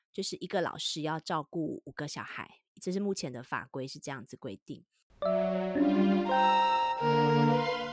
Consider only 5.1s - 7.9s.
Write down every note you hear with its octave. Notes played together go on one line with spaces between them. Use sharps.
F#3 D5 E5
G3 C#4 D4 F4
C5 G5 A#5 E6 G6
D3 A#3 A#4
B4 F5 C6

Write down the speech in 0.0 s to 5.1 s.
就是一个老师要照顾五个小孩，这是目前的法规是这样子规定。